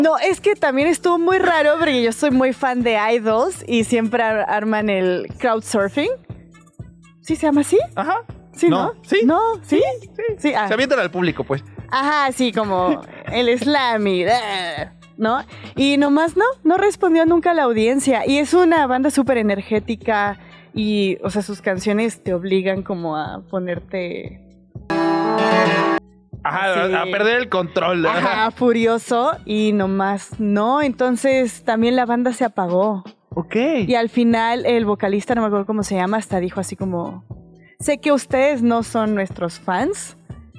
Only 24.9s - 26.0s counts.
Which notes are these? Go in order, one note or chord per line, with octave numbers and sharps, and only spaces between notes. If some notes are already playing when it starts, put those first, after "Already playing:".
Already playing: E3 G3
A3
G3
F#3
E3 G3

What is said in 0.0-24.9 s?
No, es que también estuvo muy raro porque yo soy muy fan de idols y siempre ar- arman el crowdsurfing. ¿Sí se llama así? Ajá. Sí, No, ¿no? sí. ¿No? ¿Sí? Sí. ah. Se avientan al público, pues. Ajá, sí, como el slammy, eh, ¿no? Y nomás no, no respondió nunca a la audiencia. Y es una banda súper energética y, o sea, sus canciones te obligan como a ponerte